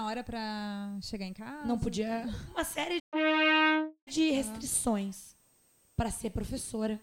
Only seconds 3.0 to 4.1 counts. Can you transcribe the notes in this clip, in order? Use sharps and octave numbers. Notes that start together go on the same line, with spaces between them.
D#4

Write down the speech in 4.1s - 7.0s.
de restrições para ser professora,